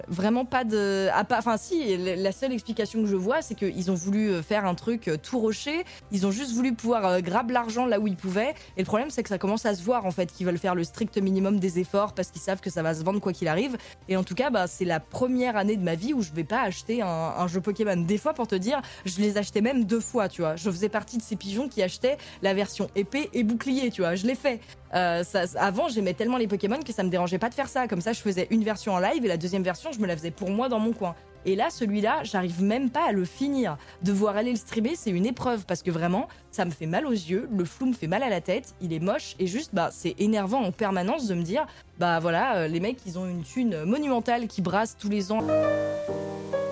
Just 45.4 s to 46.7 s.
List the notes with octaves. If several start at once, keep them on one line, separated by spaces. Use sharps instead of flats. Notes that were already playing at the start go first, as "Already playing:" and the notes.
Already playing: G#1 G#2 D#3
D#5
D5
G2 D#3 G3
C#5